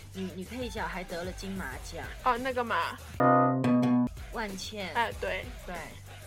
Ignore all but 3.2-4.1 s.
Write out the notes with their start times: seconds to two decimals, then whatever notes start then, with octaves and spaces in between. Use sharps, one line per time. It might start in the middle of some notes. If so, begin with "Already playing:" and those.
Already playing: C3 D4 F4 B4 D#5
3.64 B2
3.83 B2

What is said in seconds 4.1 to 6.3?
万茜，哎，对，对，